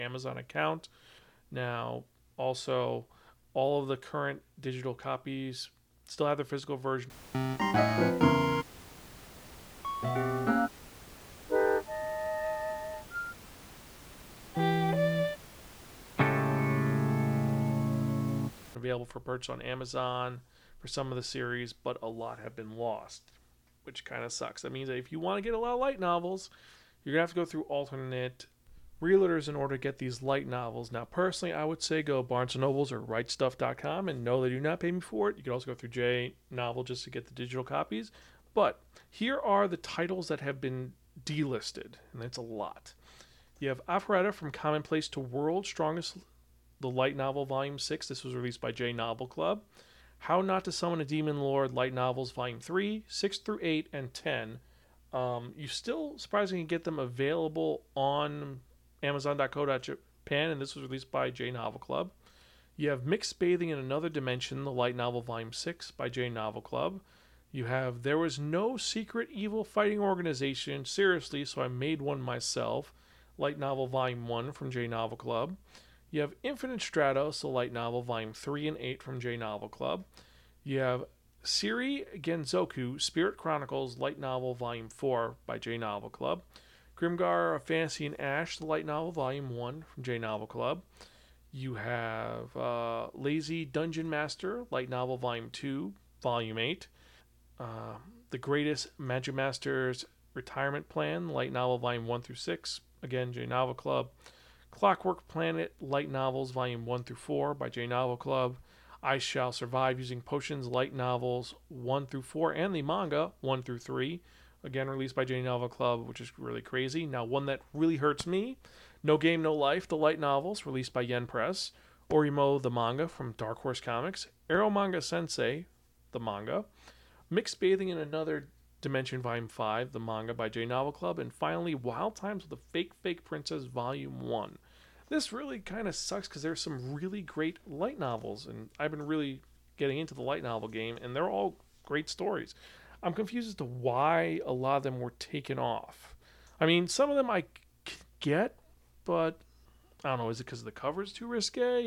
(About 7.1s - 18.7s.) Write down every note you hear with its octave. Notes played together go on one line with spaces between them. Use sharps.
C3
G3 A#5 C6
A2 D#5 E5 F#5 G#5 C#7
F3 C4 B4
E2 C#3 A#4 C6
C#6
B2 E5 C#6
C4 G4
A#3 C#4 F5 A#5 E6 F#6
D#4 G4 A4 B4
D#5 A5
F6
E3 G4
D5
A2 C#3 G#3 A3 G4 A4